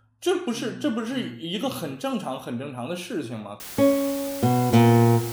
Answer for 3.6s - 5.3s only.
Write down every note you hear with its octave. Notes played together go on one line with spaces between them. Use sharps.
C#4
B2
A#2